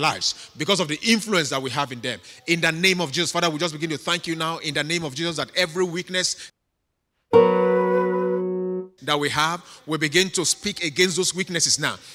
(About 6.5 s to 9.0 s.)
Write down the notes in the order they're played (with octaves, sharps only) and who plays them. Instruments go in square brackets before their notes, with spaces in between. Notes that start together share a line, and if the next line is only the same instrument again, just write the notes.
[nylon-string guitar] F#3 B3 A#4 [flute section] B4